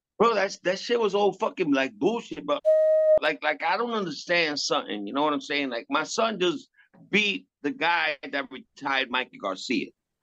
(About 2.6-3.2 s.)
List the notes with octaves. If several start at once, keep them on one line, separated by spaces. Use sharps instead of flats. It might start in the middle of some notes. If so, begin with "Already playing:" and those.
D#5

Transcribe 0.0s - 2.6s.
Bro, that's that shit was all fucking like bullshit, bro.